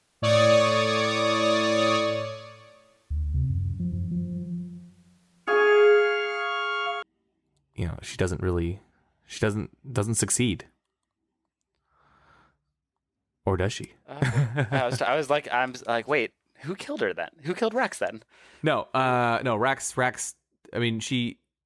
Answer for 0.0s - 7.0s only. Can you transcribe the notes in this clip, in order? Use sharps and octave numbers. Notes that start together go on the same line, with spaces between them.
A2 C#5 D5 C#6 D#6
D2
C3
F#2
F3
F#2
F3
G#4 F5 G#5 C#6 F6